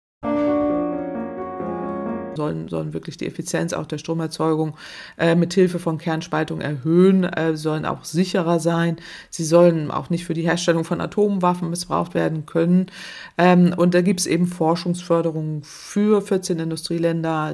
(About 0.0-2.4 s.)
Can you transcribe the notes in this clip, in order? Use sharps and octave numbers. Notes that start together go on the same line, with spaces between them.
A#3 D4
F#4
F3
C#4
A#3
F#4
F3 G#3
C#4
A#3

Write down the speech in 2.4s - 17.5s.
sollen, sollen wirklich die Effizienz Effizienz auch der Stromerzeugung äh, mit Hilfe von Kernspaltung erhöhen, äh, sollen auch sicherer sein. Sie sollen auch nicht für die Herstellung von Atomwaffen missbraucht werden können. Ähm, und da gibt es eben Forschungsförderung für 14 Industrieländer,